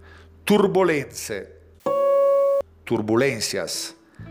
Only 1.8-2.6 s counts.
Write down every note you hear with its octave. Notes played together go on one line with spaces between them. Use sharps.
C#5